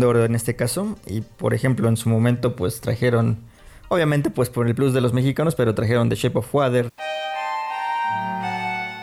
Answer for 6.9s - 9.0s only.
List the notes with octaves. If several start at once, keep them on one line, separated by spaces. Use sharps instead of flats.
D#5 G5
A5 C6
G5 A#5
A2 F#3 A3
F#5 A5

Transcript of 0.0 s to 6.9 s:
de oro en este caso. Y por ejemplo, en su momento pues trajeron, obviamente pues por el plus de los mexicanos, pero trajeron The Shape of Water,